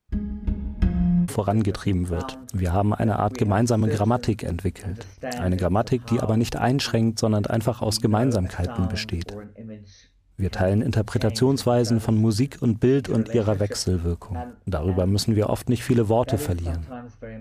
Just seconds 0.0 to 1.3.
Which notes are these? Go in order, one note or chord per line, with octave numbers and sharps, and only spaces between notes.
G#3
G#3
F3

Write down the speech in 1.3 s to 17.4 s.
vorangetrieben wird. Wir haben eine Art gemeinsame Grammatik entwickelt. Eine Grammatik, die aber nicht einschränkt, sondern einfach aus Gemeinsamkeiten besteht. Wir teilen Interpretationsweisen von Musik und Bild und ihrer Wechselwirkung. Darüber müssen wir oft nicht viele Worte verlieren.